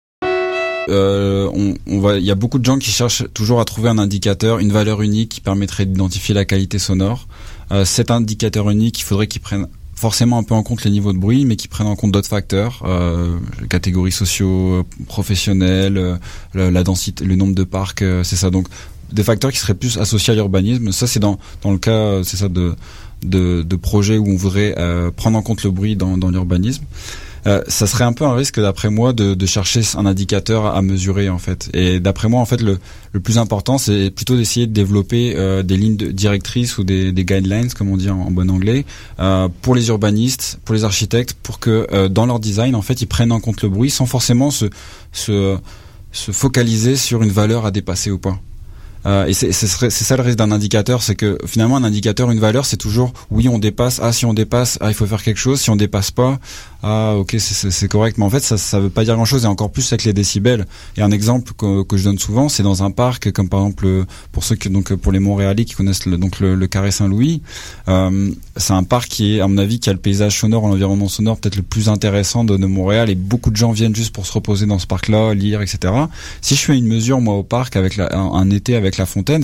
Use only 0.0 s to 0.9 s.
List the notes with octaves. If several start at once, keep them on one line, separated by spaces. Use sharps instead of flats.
F#4 E5
E5